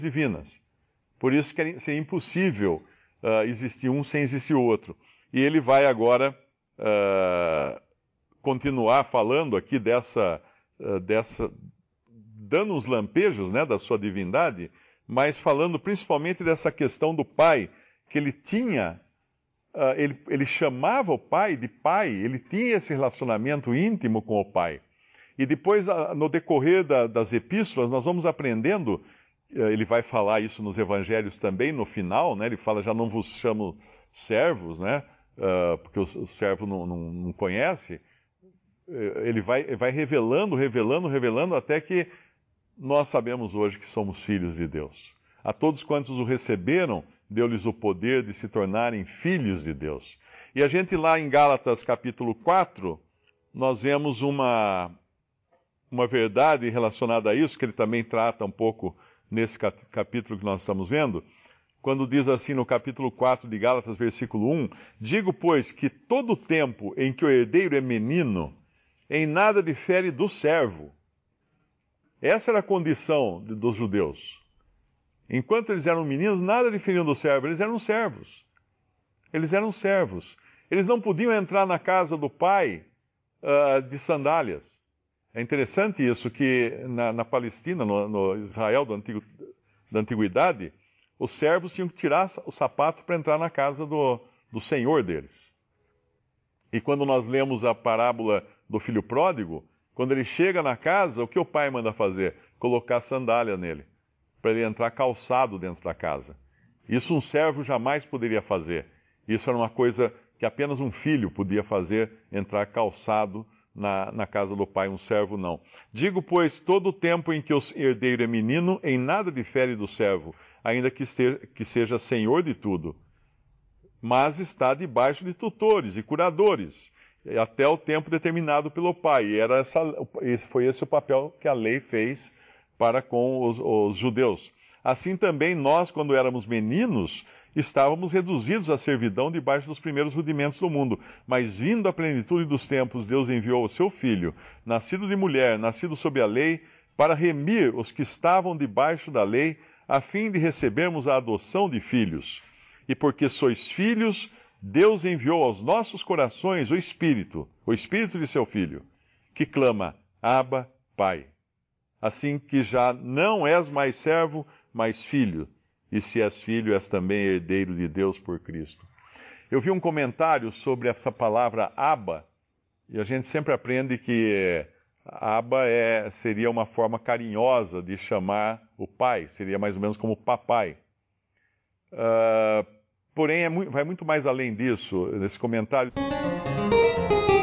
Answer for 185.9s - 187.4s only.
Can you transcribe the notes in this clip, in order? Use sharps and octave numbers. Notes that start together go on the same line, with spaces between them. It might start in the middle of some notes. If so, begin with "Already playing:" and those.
C#4
D4
F3
C#3
G#3
A#4
E5
F2
G#4
G4